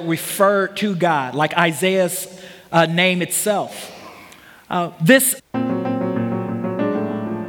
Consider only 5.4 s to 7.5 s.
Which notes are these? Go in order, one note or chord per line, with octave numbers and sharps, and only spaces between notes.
A#2 C4
F#3
A#2 C4
F#3
A#2
F#3
A#2
F#3
G#3 D4
A2
A2
F3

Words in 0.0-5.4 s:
referred to God, like Isaiah's uh, name itself. Uh, this